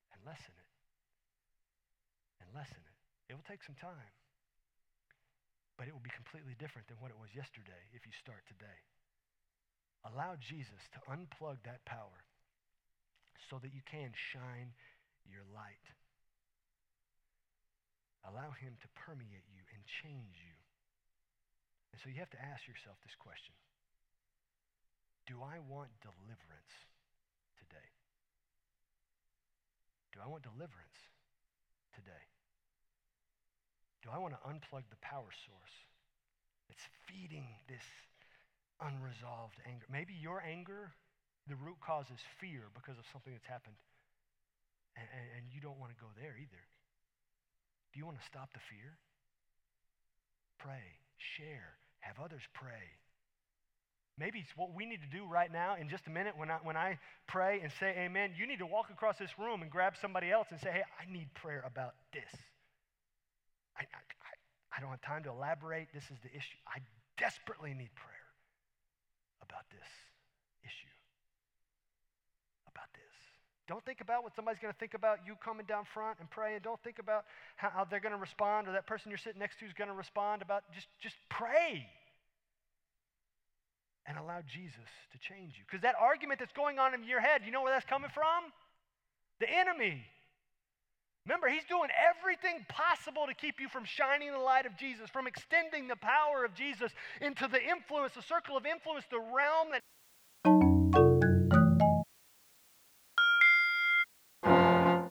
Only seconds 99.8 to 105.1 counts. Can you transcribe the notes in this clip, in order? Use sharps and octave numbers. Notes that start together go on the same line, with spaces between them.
F#3 D#4 C#5 A5
F2 C#4
C3 F4 A4 D5 F#5 C#6
F#2 F#3 F#6 G#6
E3 A3 C#5 D#6 F#6
D#5 G#5
F6
C7
F1 F#2 F3